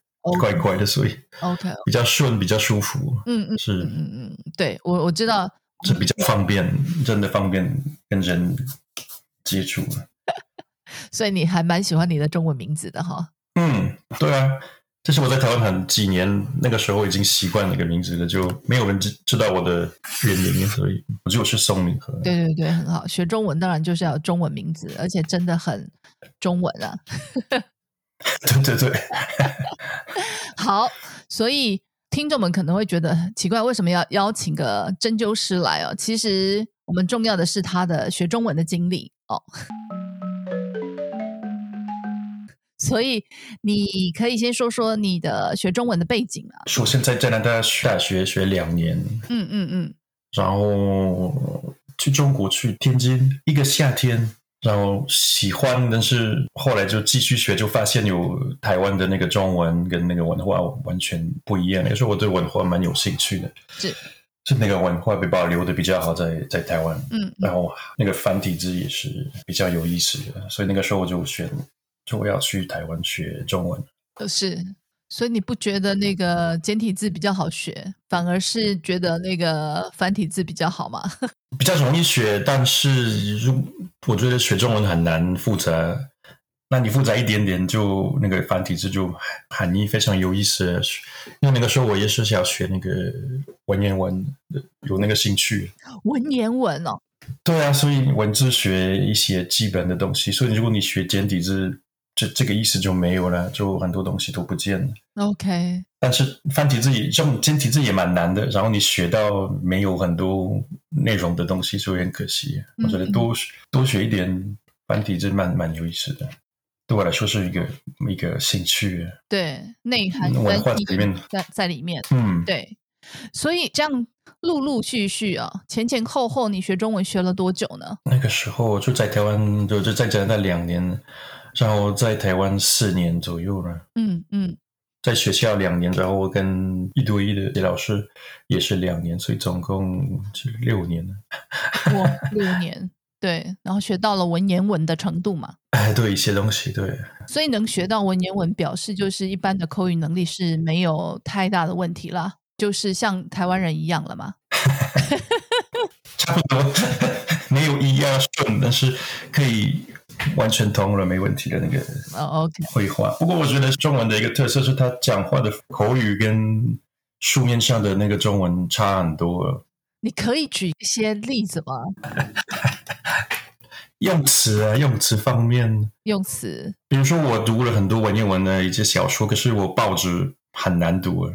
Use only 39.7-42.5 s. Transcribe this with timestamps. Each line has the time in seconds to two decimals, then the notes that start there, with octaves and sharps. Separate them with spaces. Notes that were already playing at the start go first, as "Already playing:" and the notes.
Already playing: A3 G#5
39.90 F#3
40.22 F#3
40.47 C#5
40.51 F#3 B4
40.75 A4
40.82 C#4
40.98 D5
41.12 A3
41.20 E5
41.43 G#3
41.73 G#3
41.88 G#5
42.04 G#3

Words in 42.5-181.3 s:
所以你可以先说说你的学中文的背景啊。首先在加拿大大学学两年，嗯嗯嗯，然后去中国去天津一个夏天，然后喜欢，但是后来就继续学，就发现有台湾的那个中文跟那个文化完全不一样。有时候我对文化蛮有兴趣的，是是那个文化被保留的比较好，在在台湾，嗯，然后那个繁体字也是比较有意思的，所以那个时候我就选。就要去台湾学中文，是，所以你不觉得那个简体字比较好学，反而是觉得那个繁体字比较好吗？比较容易学，但是如我觉得学中文很难复杂，那你复杂一点点，就那个繁体字就含义非常有意思。因为那个时候我也是想学那个文言文，有那个兴趣。文言文哦，对啊，所以文字学一些基本的东西，所以如果你学简体字。这这个意思就没有了，就很多东西都不见了。OK，但是繁体字也这种简体字也蛮难的，然后你学到没有很多内容的东西，就有点可惜。我觉得多多学一点繁体字蛮蛮有意思的，对我来说是一个一个兴趣。对，内涵文化里面在在里面。嗯，对。所以这样陆陆续续啊，前前后后，你学中文学了多久呢？那个时候就在台湾，就就在加拿大两年。然后在台湾四年左右了，嗯嗯，在学校两年，然后跟一对一的老师也是两年，所以总共是六年了。哇，六年， 对，然后学到了文言文的程度嘛？哎，对，一些东西，对。所以能学到文言文，表示就是一般的口语能力是没有太大的问题啦，就是像台湾人一样了嘛。差不多，没有一样顺，但是可以。完全通了，没问题的那个 哦，OK，绘画。不过我觉得中文的一个特色是，他讲话的口语跟书面上的那个中文差很多。你可以举一些例子吗？用词啊，用词方面，用词，比如说我读了很多文言文的一些小说，可是我报纸很难读啊。